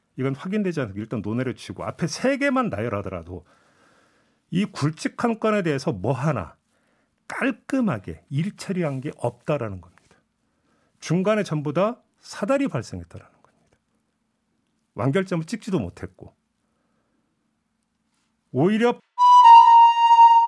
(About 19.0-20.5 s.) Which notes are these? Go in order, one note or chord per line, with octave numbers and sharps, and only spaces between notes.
B5
A#5
B5
A#5